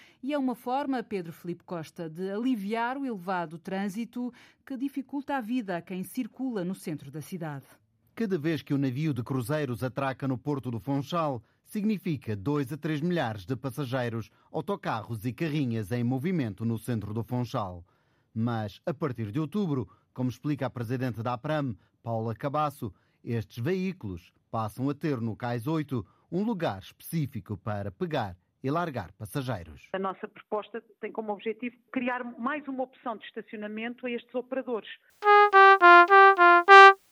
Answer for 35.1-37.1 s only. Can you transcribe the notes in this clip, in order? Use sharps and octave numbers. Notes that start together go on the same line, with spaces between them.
G#4
G4
F4
G4
F4
G4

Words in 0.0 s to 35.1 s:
E é uma forma, Pedro Felipe Costa, de aliviar o elevado trânsito que dificulta a vida a quem circula no centro da cidade. Cada vez que o navio de cruzeiros atraca no porto do Funchal, significa 2 a 3 milhares de passageiros, autocarros e carrinhas em movimento no centro do Funchal. Mas, a partir de outubro, como explica a presidente da APRAM, Paula Cabasso, estes veículos passam a ter no Cais 8 um lugar específico para pegar e largar passageiros. A nossa proposta tem como objetivo criar mais uma opção de estacionamento a estes operadores,